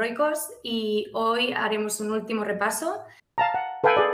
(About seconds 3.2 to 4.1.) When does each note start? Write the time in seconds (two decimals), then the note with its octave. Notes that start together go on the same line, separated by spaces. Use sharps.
3.38 F5 A5 A#5
3.54 F#5
3.84 A4 B4 F5 G5 G#5
3.97 G#4 D5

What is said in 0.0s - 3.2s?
Roicos y hoy haremos un último repaso